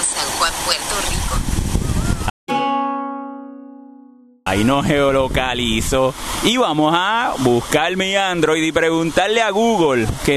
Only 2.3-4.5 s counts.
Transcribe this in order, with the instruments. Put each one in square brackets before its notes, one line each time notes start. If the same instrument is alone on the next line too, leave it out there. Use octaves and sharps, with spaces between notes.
[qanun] B3 C#4 C#5 G#5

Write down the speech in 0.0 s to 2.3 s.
San Juan, Puerto Rico.